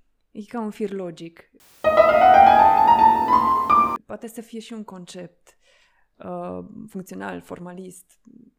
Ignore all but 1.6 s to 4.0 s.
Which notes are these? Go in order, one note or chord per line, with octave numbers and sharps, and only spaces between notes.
D#5
E5
F5
F#5
G5
G#5
A5
A5
A#5
A5
B5
C6
D6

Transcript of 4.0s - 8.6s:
Poate să fie și un concept uh, funcțional, formalist